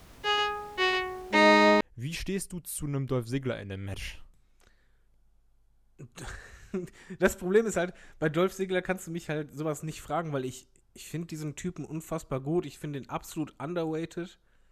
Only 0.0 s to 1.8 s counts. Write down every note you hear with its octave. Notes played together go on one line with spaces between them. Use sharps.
G#4
F#4
G#3 D#4